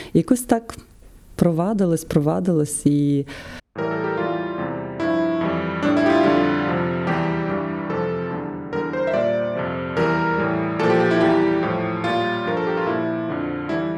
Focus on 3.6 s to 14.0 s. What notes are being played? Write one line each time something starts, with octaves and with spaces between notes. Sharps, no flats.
A2 E3 G3 A#4
A4
G4
E2 E3 G3 F4
E2 C3 G3
G2 F3 E4
F2 E3 G3
A2 G3 D4
E4
G4
F4
F2 D3 G3 F4
F2 C3 F3
E2 E3 G3 G4
G2 E3 G3
F2 C3 F3 A4
E2 D3 G3
E2 D3 G3 A#4
C5
E5
A#2 G3 D5
F2 C3 F3
E2 E3 G3 A#4
A2 E3 G3
A#2 F3 A4
G4
G4
E4
E2 E3 G3 G4
A2 F3
A#2 G3 F4
G2 F3 A#4
A4
G4
F4
A#2 F3 E4
F2 D3 F3
E3 G3 E4